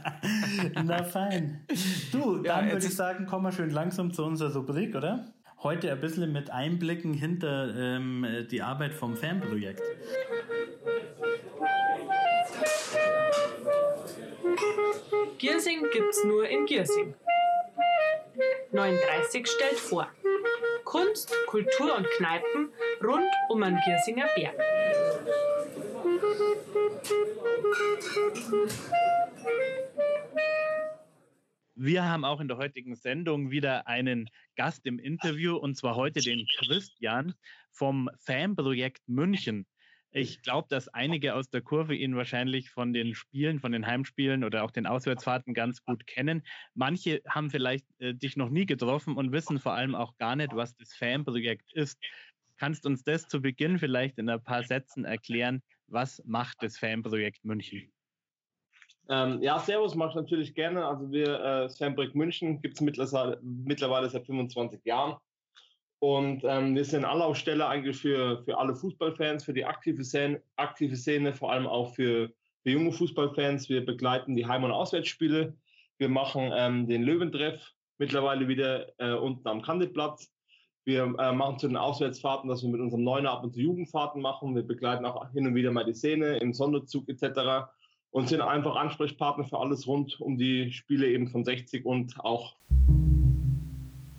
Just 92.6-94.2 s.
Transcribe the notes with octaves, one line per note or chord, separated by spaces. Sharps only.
C2
C3 D#3
C2
C3